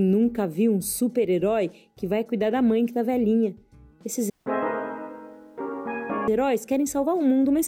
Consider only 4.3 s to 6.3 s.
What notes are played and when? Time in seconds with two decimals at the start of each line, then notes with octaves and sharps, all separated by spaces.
4.46 A3 C4 G#4 C5 D#5 E5
4.63 D#4 A#4 B4 D#5
5.58 C#4 G4 A#4
5.86 A#3 G#5
6.09 G#3 C#4 D#4 C#5 D5 F5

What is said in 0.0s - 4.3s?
nunca vi um super-herói que vai cuidar da mãe que tá velhinha. Esses